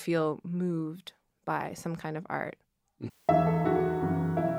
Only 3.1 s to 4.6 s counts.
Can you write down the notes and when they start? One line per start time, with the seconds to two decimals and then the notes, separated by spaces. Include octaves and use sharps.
3.29 E2 E3 E5
3.46 A4
3.64 E2 E3 F#4
4.02 F#2 E3
4.37 B2 F#3 E4